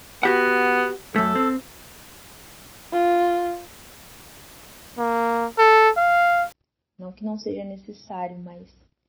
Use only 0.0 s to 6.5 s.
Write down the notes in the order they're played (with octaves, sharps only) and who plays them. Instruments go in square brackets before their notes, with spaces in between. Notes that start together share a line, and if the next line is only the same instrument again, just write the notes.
[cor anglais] B3 [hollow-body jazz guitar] F#4 G4 F#5
[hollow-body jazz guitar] F#2 A3 [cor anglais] A4
[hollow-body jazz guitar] C4
[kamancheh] F4
[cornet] A#3
A4
F5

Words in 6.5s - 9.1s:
não que não seja necessário, mas